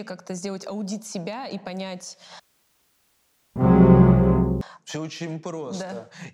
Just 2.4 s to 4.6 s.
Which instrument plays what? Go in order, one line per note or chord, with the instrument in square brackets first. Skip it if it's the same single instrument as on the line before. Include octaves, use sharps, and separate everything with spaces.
[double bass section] C2 C3 F3 F#3 G#3